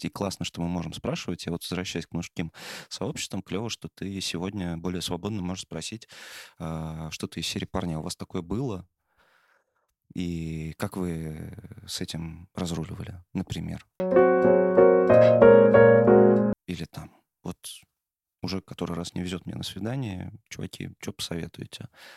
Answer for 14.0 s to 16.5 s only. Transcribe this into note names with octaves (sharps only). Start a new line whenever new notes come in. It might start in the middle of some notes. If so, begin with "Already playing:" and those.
Already playing: F#3
C4 F#4
F#3 G#4 C5
C4 F#4 A#4 C#5
A#2 C5 D#5
G#3 C4 A#4 C#5
A#2 A#4 C#5
G#3 C4 F#4 A#4